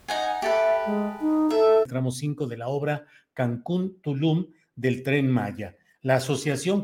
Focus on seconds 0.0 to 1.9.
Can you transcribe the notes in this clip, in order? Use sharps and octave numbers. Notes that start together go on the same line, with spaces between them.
D#4 F#5 G#5
G4 A4 B4 E5
G#3
D#4
A4 E5